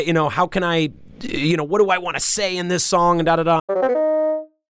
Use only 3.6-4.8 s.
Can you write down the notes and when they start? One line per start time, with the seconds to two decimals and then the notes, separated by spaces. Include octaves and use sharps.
3.69 G3
3.75 F#3
3.82 C4
3.88 B3
3.95 D#4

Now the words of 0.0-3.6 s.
You know, how can I, you know, what do I want to say in this song and da da da.